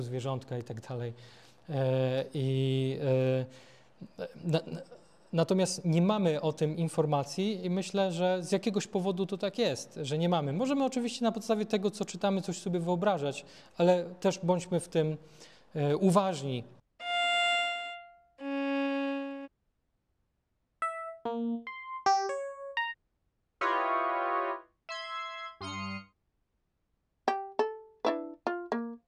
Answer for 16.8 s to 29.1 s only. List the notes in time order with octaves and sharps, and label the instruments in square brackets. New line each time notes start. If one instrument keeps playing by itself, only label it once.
[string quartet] F5
C#4
[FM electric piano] E5
A#3
C6
G4
C#5
A#5
[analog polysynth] E4 F4 G4 B4 C#5 D#5
E5 C6 G#6
G2 C6 D#6 F6 C#7
[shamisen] G4
A4
D4 E4 B4
F4
A#3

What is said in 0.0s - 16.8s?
zwierzątka i tak dalej. E, I Natomiast nie mamy o tym informacji i myślę, że z jakiegoś powodu to tak jest, że nie mamy. Możemy oczywiście na podstawie tego, co czytamy, coś sobie wyobrażać, ale też bądźmy w tym e, uważni,